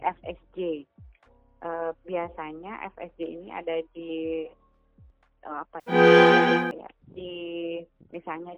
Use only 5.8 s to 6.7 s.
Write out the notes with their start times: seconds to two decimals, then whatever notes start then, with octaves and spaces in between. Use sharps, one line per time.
5.90 F3 B3 G#4 G5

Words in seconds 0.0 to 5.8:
FSJ. Eh, biasanya FSJ ini ada di eh, apa